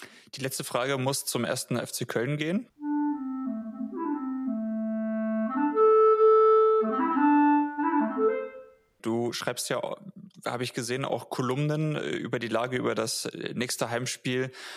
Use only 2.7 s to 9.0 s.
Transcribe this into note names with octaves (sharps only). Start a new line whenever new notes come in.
D4
C4
A3
A3
C4
A3
C4
G4
E4
D4
C4
A3
C4
D4
A4
A4
A3
C4
E4
C4
D4
D4
E4
D4
A3
C4
A4
C5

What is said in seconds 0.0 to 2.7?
Die letzte Frage muss zum ersten FC Köln gehen.